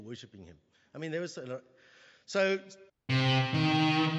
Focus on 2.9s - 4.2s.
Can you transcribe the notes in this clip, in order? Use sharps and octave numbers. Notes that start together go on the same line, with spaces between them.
C3
D#3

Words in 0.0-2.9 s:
worshiping him. I mean, there was a lot. So